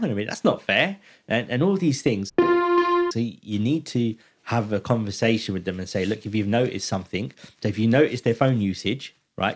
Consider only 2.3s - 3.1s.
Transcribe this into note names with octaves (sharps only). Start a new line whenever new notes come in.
F4
F4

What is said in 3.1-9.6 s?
So you need to have a conversation with them and say look if you've noticed something so if you notice their phone usage right?